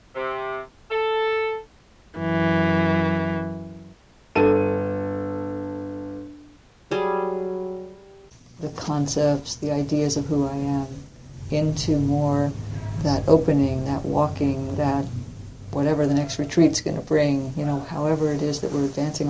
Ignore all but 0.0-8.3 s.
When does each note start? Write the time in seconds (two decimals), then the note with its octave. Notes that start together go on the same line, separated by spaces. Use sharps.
0.16 C3
0.91 A4
2.18 F#2 E3
4.35 G1 A4 D#7
6.91 F#3 G3 G#4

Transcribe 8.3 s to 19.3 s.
the concepts, the ideas of who I am, into more that opening, that walking, that whatever the next retreat's going to bring, you know, however it is that we're advancing